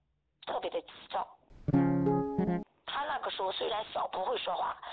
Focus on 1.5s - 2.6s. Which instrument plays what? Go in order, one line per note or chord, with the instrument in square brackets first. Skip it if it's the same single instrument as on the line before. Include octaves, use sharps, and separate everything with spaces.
[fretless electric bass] D3
[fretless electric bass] C#3 F3 [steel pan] C#4
[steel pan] G#4
[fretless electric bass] F#3 [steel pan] G#3
[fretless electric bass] F3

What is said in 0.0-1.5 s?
特别的急躁。